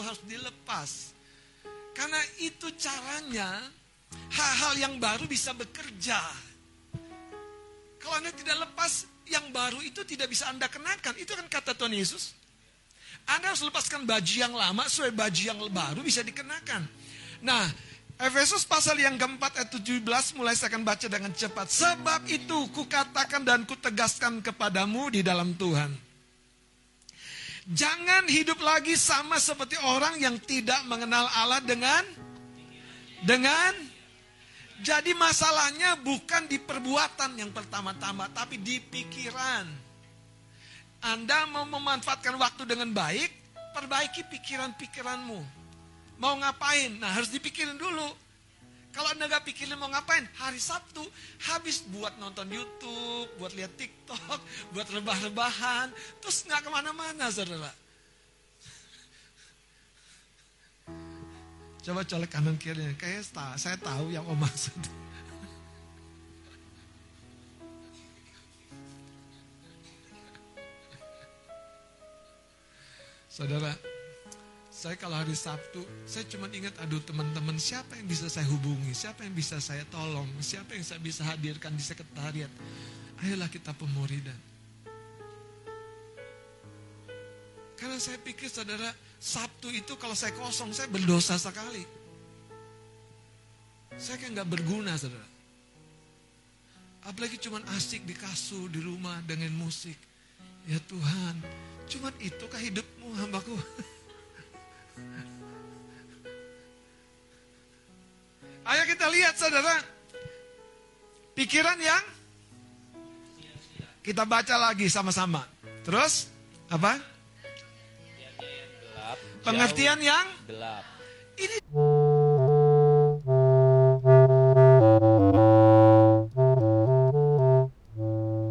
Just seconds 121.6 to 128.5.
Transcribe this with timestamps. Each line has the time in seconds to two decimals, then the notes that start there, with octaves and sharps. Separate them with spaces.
121.70 D3
122.38 C3
122.47 D3
123.25 C3
124.02 C3
124.28 C3
124.55 C3
124.81 A2
125.00 A2
125.19 G2
125.32 G2
125.38 A2
126.36 C3
126.56 C3
126.60 A2
126.86 C3
127.12 D3
127.38 C3
127.89 A2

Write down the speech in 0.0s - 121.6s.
harus dilepas. Karena itu caranya hal-hal yang baru bisa bekerja. Kalau Anda tidak lepas, yang baru itu tidak bisa Anda kenakan. Itu kan kata Tuhan Yesus. Anda harus lepaskan baju yang lama supaya baju yang baru bisa dikenakan. Nah, Efesus pasal yang keempat ayat 17 mulai saya akan baca dengan cepat. Sebab itu kukatakan dan kutegaskan kepadamu di dalam Tuhan. Jangan hidup lagi sama seperti orang yang tidak mengenal Allah dengan dengan jadi masalahnya bukan di perbuatan yang pertama-tama tapi di pikiran. Anda mau memanfaatkan waktu dengan baik, perbaiki pikiran-pikiranmu. Mau ngapain? Nah harus dipikirin dulu. Kalau Anda gak pikirin mau ngapain, hari Sabtu habis buat nonton Youtube, buat lihat TikTok, buat rebah-rebahan, terus gak ke mana-mana saudara. Coba colek kanan kiri, kayak saya tahu yang om maksud. Saudara, saya kalau hari Sabtu, saya cuma ingat, aduh teman-teman, siapa yang bisa saya hubungi, siapa yang bisa saya tolong, siapa yang saya bisa hadirkan di sekretariat. Ayolah kita pemuridan. Karena saya pikir saudara, Sabtu itu kalau saya kosong, saya berdosa sekali. Saya kayak nggak berguna saudara. Apalagi cuma asik di kasur, di rumah dengan musik. Ya Tuhan, cuman itukah hidupmu hambaku? Ayo kita lihat saudara. Pikiran yang kita baca lagi sama-sama. Terus apa? Pengertian yang gelap. ini